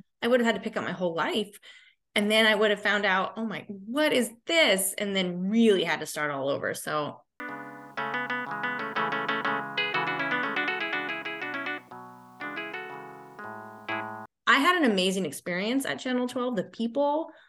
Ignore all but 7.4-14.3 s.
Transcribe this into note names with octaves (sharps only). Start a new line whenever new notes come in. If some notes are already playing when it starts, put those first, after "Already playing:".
Already playing: B3 D4
C#3 G#3
C#3 G#3 A3 C#4
B3
B3
C#3 E3 G#3
B3
A3 C#4
C#3 E3 G#3 A3 C#4
A3 C#4
A3 C#4
C#3 E3 G#3 A3 C#4
G#4 B4
C#3 E3 G#3 F#4 A4
D4 F#4
C#4 E4
B3 D4
C#3 E3 G#3 A3 C#4
D4 F#4
F#4 A4
E4 G#4
C#3 E3 G#3 D4 F#4
E4 G#4
E4 G#4
B2 F#3 D4 F#4
C#4 E4
D4 F#4
B2 F#3
C#3 E3 G#3 D4 F#4
E4 G#4
F#4 A4
C#3 E3 G#3
G#3
A2
A2 G#3 E4 G#4